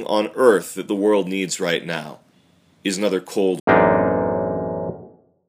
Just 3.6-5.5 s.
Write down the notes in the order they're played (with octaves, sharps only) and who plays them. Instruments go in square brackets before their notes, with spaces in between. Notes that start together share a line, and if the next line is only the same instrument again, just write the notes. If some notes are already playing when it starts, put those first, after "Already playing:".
[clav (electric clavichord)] A1 F#2 A#3 C4 D4 D#4